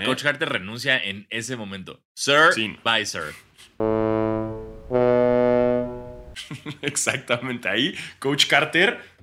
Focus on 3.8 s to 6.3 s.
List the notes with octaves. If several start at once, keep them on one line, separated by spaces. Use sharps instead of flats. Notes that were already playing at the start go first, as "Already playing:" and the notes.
Already playing: A2
B2